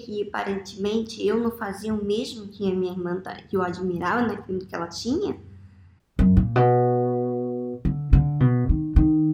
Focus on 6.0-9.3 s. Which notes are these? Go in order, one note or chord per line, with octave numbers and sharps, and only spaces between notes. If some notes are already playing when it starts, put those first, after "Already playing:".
F#2
A#2
B2
D3
D3
B2
D#3
D#3